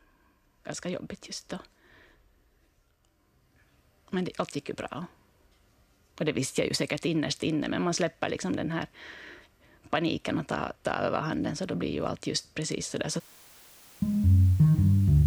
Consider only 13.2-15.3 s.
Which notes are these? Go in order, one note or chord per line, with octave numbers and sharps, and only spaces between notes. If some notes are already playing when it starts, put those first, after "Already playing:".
G#3
F#2
D#3
G2
D2